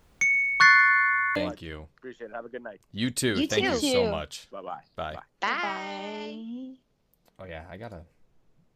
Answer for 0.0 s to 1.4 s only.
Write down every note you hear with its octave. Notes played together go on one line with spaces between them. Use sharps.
C#7
C#6 F#6 A6 C7